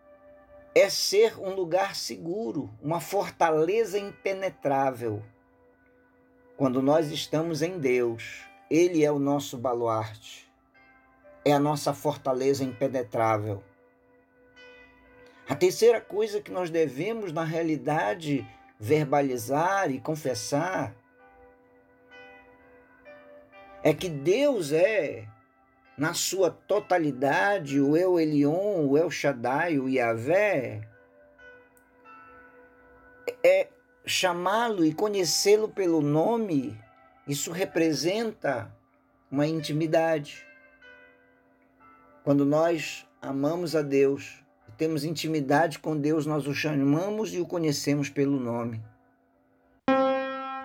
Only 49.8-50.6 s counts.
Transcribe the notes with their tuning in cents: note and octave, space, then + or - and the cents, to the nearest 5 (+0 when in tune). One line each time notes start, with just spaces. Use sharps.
C4 +25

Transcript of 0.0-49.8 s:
é ser um lugar seguro, uma fortaleza impenetrável. Quando nós estamos em Deus, Ele é o nosso baluarte, é a nossa fortaleza impenetrável. A terceira coisa que nós devemos, na realidade, verbalizar e confessar é que Deus é na sua totalidade, o El Elion, o El Shaddai, o Yahvé, é chamá-lo e conhecê-lo pelo nome, isso representa uma intimidade. Quando nós amamos a Deus, temos intimidade com Deus, nós o chamamos e o conhecemos pelo nome.